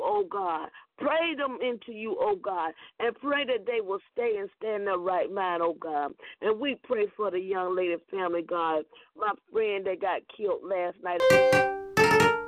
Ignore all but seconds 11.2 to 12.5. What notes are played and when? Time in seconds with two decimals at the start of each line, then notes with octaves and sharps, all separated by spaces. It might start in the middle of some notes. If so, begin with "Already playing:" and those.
Already playing: C5
11.30 G4
11.52 G4
11.97 A4
12.04 A#4
12.11 A4
12.20 A#4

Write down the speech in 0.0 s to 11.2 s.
O God. Pray them into you, O God, and pray that they will stay and stand in the right mind, O God. And we pray for the young lady family, God, my friend that got killed last night